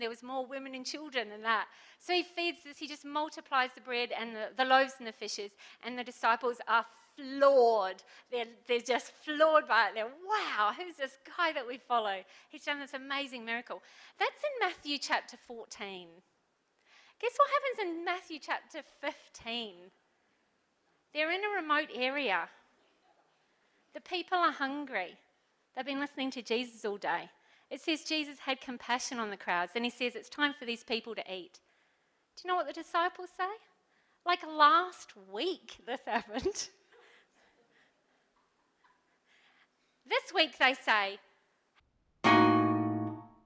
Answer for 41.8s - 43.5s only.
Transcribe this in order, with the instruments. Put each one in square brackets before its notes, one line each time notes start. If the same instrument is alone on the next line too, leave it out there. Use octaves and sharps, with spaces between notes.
[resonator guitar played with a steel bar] A2 A#3 D#4 F#4 G#5